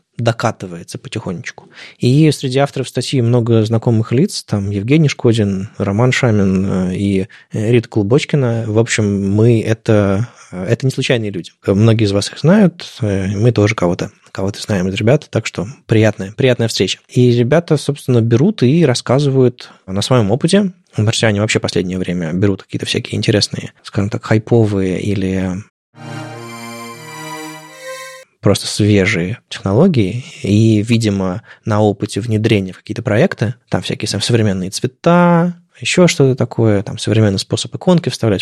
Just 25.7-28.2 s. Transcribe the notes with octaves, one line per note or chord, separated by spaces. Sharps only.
A#2 D3 D#4 G5 F6
A#2 C6 D7
D#3 B5 B6 D7
C5 A#6 B6 C#7